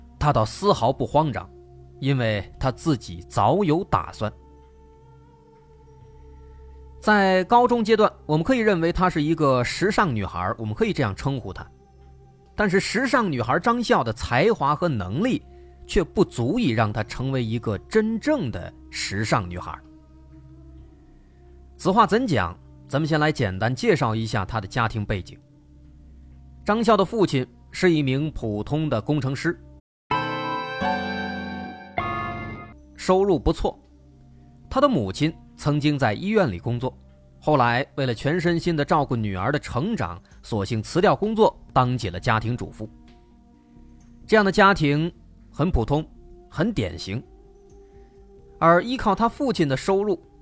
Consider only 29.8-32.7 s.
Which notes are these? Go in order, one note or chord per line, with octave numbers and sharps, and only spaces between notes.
B2 D#3 A4 C5 G5 B5
F2 G3 B3 C#5 F#5 A5
F#1 A2 F4 F5 C#6 D#6